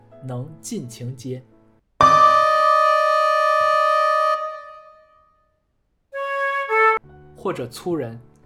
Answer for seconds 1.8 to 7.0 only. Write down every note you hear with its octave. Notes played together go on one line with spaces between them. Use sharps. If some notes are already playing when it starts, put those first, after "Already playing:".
D5 D#5 D6
C#5
A4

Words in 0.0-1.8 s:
能尽情接，